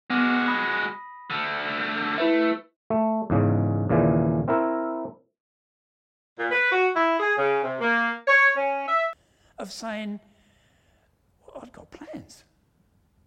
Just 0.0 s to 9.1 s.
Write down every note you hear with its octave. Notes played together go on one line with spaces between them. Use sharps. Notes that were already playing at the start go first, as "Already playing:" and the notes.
G#3 B3 F#4 D6 F6
B5 D#6 A#6
D3 A3
A3 E4 B4 E5
A3
E2 G#2 C#3
D#2 A#2 C#3 E3
C4 E4 A#4
A#2
B4
F#4
E4
G#4
C#3
C3
A#3
C#5
C#4
E5